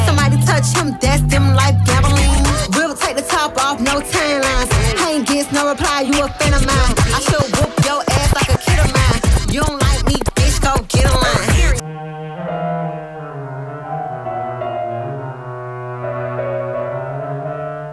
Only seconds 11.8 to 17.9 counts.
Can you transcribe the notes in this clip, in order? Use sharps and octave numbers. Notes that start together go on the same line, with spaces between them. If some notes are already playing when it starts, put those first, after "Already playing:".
Already playing: D#3
F3 E5
E3 D#5 F5
D#3
D3
C#3
C3
C#3
D3
D3 G5
D#3 E5 F#5
B2
A#2 E5 F#5
B2
B2 D#5 F5
A#2
A#2
C#3
C3
B2
D5 E5
C#5 D#5
B2 D5 E5
C3
E5
C#3 D#5 F5
D3
C#3
D#3
D3 D#5 F5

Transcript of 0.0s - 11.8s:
Somebody touch him, that's them life gambling. We'll take the top off, no timelines. I ain't gets no reply, you a fan of mine. I should whoop your ass like a kid of mine. You don't like me, bitch, go get a line.